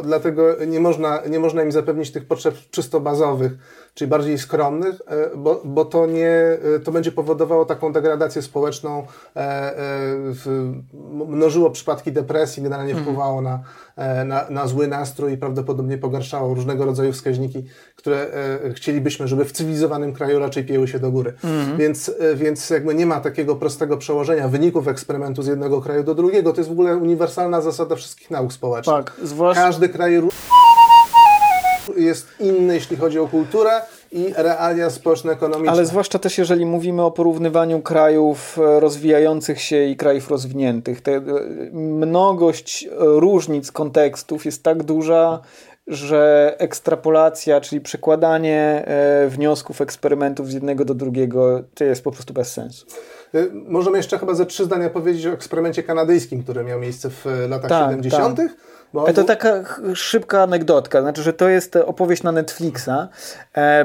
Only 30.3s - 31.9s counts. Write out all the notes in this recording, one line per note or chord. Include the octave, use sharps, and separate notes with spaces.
B5
A#5
A#5
A#5
A#5
G#5
G#5
F#5
F#5